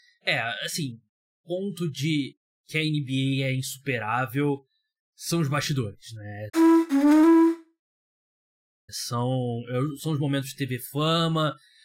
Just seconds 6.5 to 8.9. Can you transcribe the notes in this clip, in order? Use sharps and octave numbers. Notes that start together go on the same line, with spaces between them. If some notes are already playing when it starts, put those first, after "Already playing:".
E4
C#4
D4
D#4
E4